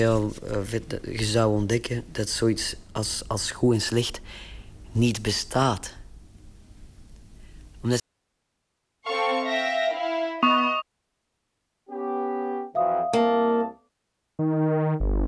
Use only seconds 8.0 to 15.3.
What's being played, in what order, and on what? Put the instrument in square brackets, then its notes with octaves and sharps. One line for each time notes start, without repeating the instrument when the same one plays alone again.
[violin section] C4 A4 C#6 [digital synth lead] F5
[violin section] E5 G5 A#6
E4
[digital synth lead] B3 [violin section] D#5 [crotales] C#6 D#6 F7
[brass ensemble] B3 C#4 G4
[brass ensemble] F2 E3 F#3 [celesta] E5 F5 D#6
[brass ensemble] C2 A5 [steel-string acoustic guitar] A#3
[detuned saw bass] D#3
G1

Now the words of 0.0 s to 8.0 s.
heel uh, vet dat je zou ontdekken dat zoiets als, als goed en slecht niet bestaat omdat